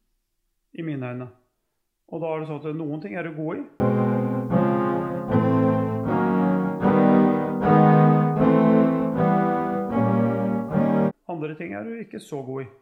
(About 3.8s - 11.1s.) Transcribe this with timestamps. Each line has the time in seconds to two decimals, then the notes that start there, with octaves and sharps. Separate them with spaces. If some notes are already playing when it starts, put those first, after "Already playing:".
Already playing: B2 G#3 C4
4.48 C#3 F3 G#3 C4
5.27 A2 E3 A3 C4
6.03 D#3 F#3 A#3 C#4
6.81 D#3 G3 B3
7.58 D#3 G#3 B3
8.36 E3 A3 C4
9.13 E3 G3 B3
9.90 A#2 G3 A#3 C#4
10.67 D#3 G3 A#3 C#4